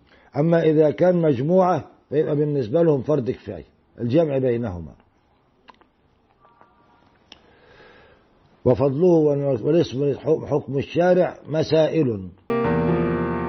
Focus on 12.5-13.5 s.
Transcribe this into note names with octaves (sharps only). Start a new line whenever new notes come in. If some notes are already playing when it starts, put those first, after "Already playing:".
Already playing: C3 A#3
E2
F3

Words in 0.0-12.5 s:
أما إذا كان مجموعة فيبقى بالنسبة لهم فرض كفاية. الجمع بينهما. وفضله والاسم حكم الشارع مسائل.